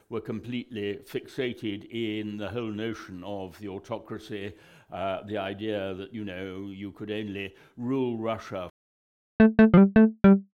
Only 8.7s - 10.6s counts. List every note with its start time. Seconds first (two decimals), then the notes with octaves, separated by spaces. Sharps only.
9.40 A3
9.59 A3
9.74 F3
9.77 G3
9.96 A3
10.24 G3